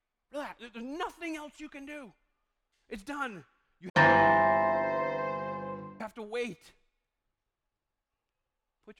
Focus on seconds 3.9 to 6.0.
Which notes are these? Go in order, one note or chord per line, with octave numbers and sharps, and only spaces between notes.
G1 C3 E3 C5 A#5 A6 A#6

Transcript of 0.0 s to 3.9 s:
relax. There's nothing else you can do. It's done. You